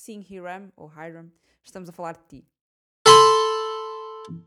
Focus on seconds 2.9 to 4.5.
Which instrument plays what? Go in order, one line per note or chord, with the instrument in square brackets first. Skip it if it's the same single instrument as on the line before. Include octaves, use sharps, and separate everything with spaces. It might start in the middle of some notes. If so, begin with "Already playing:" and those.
[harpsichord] A4 A5 B5 C6